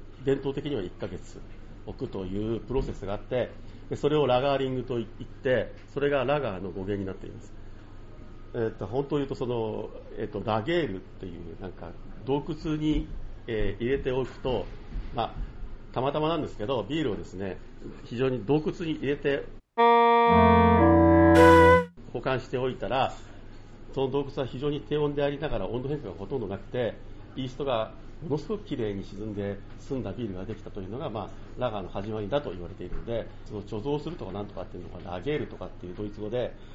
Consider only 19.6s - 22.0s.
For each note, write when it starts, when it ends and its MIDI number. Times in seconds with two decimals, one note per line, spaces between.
19.79 21.12 58
20.29 21.74 41
20.29 20.77 57
20.78 21.72 50
20.78 21.72 64
21.36 21.76 71